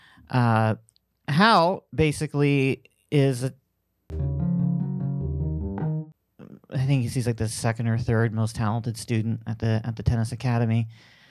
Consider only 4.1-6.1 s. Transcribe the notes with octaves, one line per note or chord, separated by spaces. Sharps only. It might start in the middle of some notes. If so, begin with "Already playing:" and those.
Already playing: D#2
C#3
F3
C#3
F#3
C#3
D#2
D#3
G2
D#3